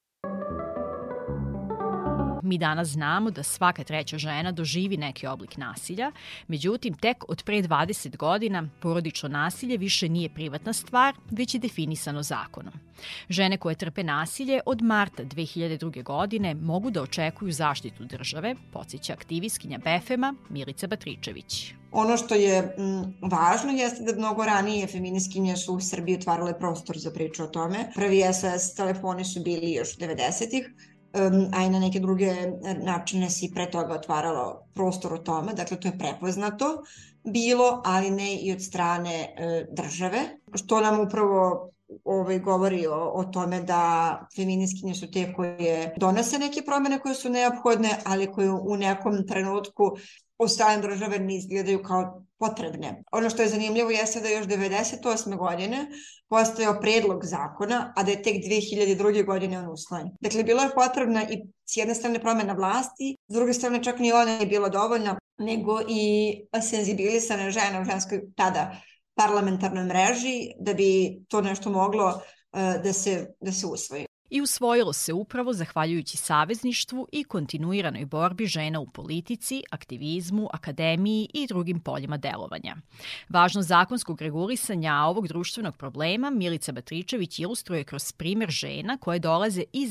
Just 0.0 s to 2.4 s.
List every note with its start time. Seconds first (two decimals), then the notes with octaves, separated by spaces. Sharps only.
0.24 G3 C#5
0.42 D5
0.50 E2
0.59 E5
0.76 B3 D5
0.93 C#5
1.02 B3
1.11 B4
1.28 C#2
1.54 G3
1.70 A4
1.80 G3 G4
1.93 F#4
2.06 C#2 D4
2.19 C#4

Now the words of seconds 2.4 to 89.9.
Mi danas znamo da svaka treća žena doživi neki oblik nasilja, međutim tek od pre 20 godina porodično nasilje više nije privatna stvar, već je definisano zakonom. Žene koje trpe nasilje od marta 2002. godine mogu da očekuju zaštitu države, podsjeća aktivistkinja Befema Milica Batričević. Ono što je m, važno jeste da mnogo ranije feminiskinje su u Srbiji otvarale prostor za priču o tome. Prvi SOS telefoni su bili još 90-ih, um, a i na neke druge načine si pre toga otvaralo prostor o tome, dakle to je prepoznato bilo, ali ne i od strane e, države, što nam upravo ovaj, govori o, o tome da feminiskinje su te koje donose neke promene koje su neophodne, ali koje u nekom trenutku od strane države ne izgledaju kao potrebne. Ono što je zanimljivo jeste da još 98. godine postojao predlog zakona, a da je tek 2002. godine on uslojen. Dakle, bilo je potrebna i s jedne strane promena vlasti, s druge strane čak ni ona je bila dovoljna, nego i senzibilisane žene u ženskoj tada parlamentarnoj mreži da bi to nešto moglo uh, da se, da se usvoji i usvojilo se upravo zahvaljujući savezništvu i kontinuiranoj borbi žena u politici, aktivizmu, akademiji i drugim poljima delovanja. Važno zakonskog regulisanja ovog društvenog problema Milica Batričević ilustruje kroz primer žena koje dolaze iz